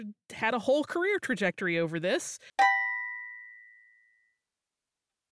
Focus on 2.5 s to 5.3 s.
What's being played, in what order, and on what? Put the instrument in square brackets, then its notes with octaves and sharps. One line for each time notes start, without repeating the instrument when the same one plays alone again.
[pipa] G5 B5 [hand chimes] A#6 B6